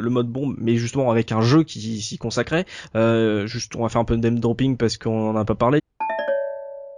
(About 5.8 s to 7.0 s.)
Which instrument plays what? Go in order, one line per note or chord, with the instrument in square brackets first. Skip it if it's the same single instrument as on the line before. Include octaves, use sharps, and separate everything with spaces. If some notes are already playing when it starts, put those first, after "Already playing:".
[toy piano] A5
E5
D5
C#5